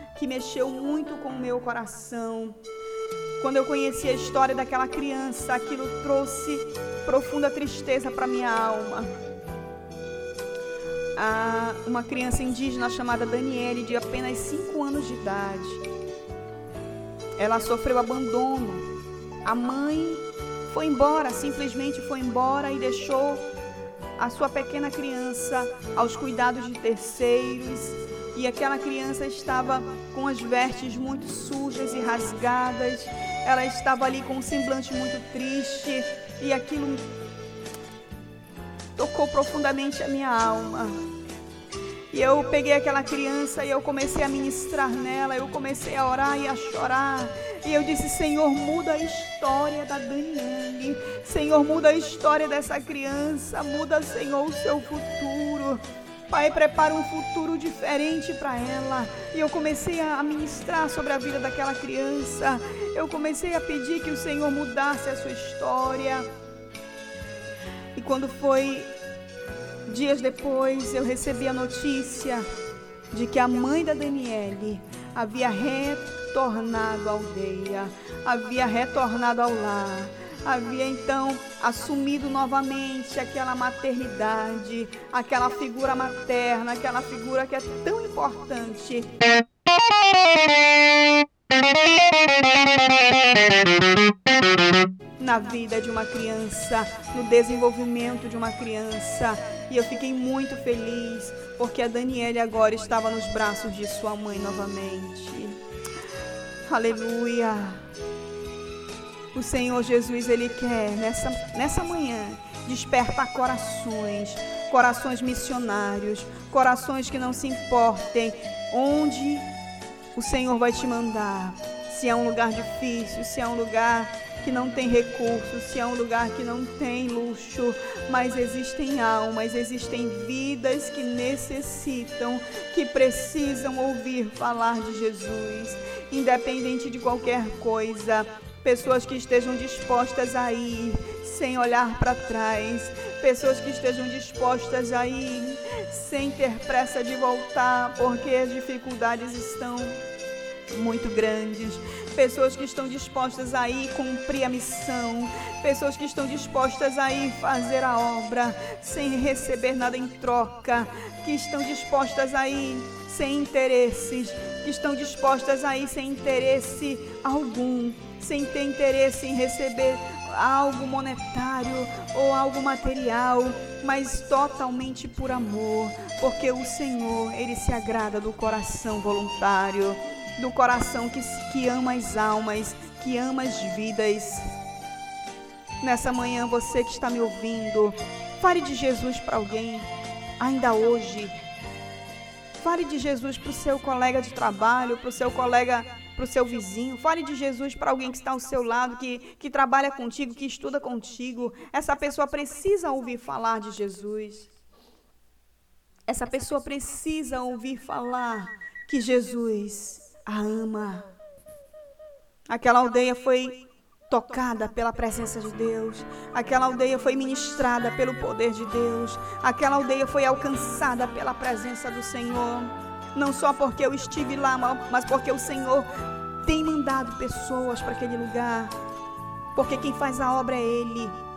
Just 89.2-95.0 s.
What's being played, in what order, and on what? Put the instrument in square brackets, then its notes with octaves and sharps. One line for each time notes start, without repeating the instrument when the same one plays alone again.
[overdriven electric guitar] A#3
F4
A#4
G#4
G4
F#4
E4
D#4
D4
C4
C#4
D#4
E4
F4
D#4
C#4
C4
C#4
C#4
C4
C4
B3
C4
B3
G#3
G3
F3
F#3
G#3
C4
F#3
F3
F#3